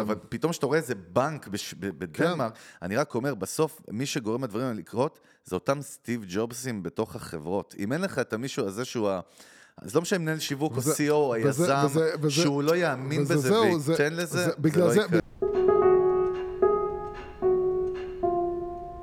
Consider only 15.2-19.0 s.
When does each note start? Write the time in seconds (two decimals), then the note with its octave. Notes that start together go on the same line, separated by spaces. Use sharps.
15.42 G#4
15.55 F#4
15.68 G#4
15.82 F#4
16.62 G#4
17.42 F#4
18.23 F4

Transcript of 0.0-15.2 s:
אבל פתאום כשאתה רואה איזה בנק בש- בדנמרק, אני רק אומר, בסוף, מי שגורם לדברים האלה לקרות, זה אותם סטיב ג'ובסים בתוך החברות. אם אין לך את המישהו הזה שהוא ה... אז לא משנה מנהל שיווק או CEO או וזה- היזם, וזה- וזה- שהוא לא יאמין וזה בזה וייתן לזה, זה בגלל לא זה, יקרה.